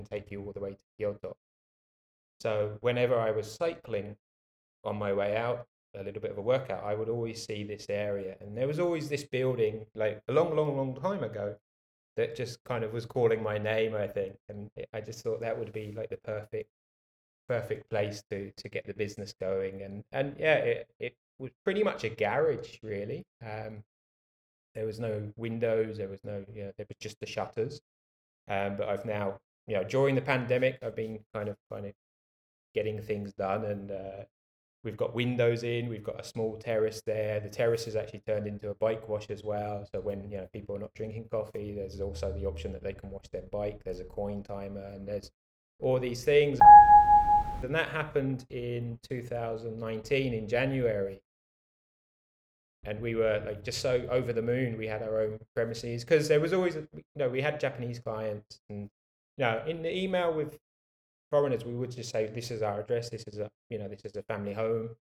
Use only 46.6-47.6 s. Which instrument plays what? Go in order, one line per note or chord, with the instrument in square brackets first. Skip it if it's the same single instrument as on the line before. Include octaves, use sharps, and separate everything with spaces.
[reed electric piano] G#5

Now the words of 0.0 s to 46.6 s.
take you all the way to Kyoto. So whenever I was cycling on my way out, a little bit of a workout, I would always see this area. And there was always this building, like a long, long, long time ago, that just kind of was calling my name, I think. And I just thought that would be like the perfect perfect place to to get the business going and and yeah it, it was pretty much a garage really um, there was no windows there was no you know, there was just the shutters um, but i've now you know during the pandemic i've been kind of kind of getting things done and uh, we've got windows in we've got a small terrace there the terrace is actually turned into a bike wash as well so when you know people are not drinking coffee there's also the option that they can wash their bike there's a coin timer and there's all these things.